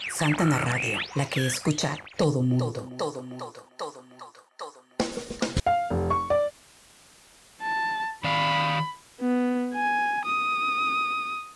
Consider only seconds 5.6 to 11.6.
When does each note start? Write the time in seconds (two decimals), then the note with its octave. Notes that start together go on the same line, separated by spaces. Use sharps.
5.66 F5
5.90 F1
6.10 C#6
6.30 D5
7.62 A5
8.24 D#3 D5 F5 B5
9.21 B3
9.74 G#5
10.25 D#6